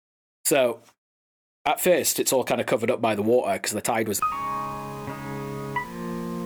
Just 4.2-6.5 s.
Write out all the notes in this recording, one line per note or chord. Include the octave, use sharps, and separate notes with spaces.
D#6
C#3 G#3 D#4 A#5 C#6
C#3 G#3 D#4
B5
F3 A#3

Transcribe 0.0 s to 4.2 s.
So at first, it's all kind of covered up by the water because the tide was